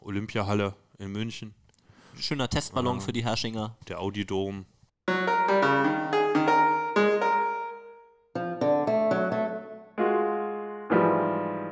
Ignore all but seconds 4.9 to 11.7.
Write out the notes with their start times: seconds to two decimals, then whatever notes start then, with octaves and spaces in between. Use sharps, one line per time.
5.08 F#3
5.27 A#4
5.48 G3
5.62 C#3
5.84 D#3
6.13 G#4
6.35 D#3
6.48 A#4
6.96 G#3
7.21 A#4
8.35 F3
8.61 D3
8.87 A3
9.11 F#3
9.32 A3
9.98 G#3 F4 F#4
10.90 G#2 E3 F3 G3